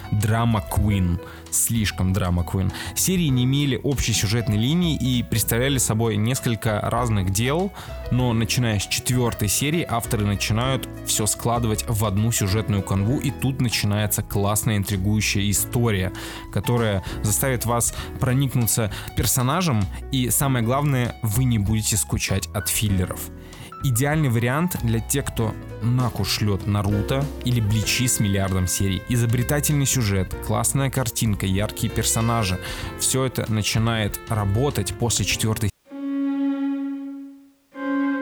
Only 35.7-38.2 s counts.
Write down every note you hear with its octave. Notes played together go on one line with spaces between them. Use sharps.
C#4
C#4 C5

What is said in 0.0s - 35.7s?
драма Queen, слишком драма Queen. Серии не имели общей сюжетной линии и представляли собой несколько разных дел, но начиная с четвертой серии авторы начинают все складывать в одну сюжетную канву, и тут начинается классная интригующая история, которая заставит вас проникнуться персонажем, и самое главное, вы не будете скучать от филлеров. Идеальный вариант для тех, кто наку шлет Наруто или Бличи с миллиардом серий. Изобретательный сюжет, классная картинка, яркие персонажи. Все это начинает работать после четвертой